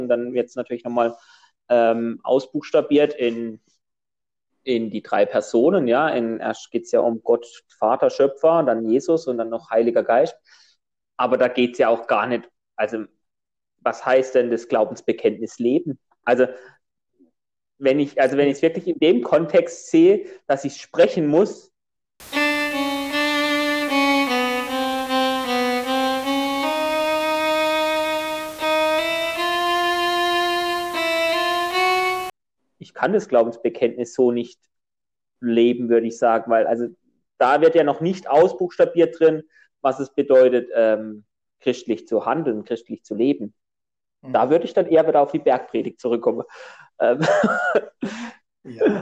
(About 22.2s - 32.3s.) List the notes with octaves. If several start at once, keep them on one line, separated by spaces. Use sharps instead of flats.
D4
C#4
D4
C#4
B3
C4
C4
B3
C4
C#4
D#4
D#4
E4
F4
E4
F4
F#4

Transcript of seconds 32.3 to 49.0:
ich kann das Glaubensbekenntnis so nicht leben, würde ich sagen, weil also da wird ja noch nicht ausbuchstabiert drin, was es bedeutet, ähm, christlich zu handeln, christlich zu leben. Mhm. Da würde ich dann eher wieder auf die Bergpredigt zurückkommen. Ähm ja.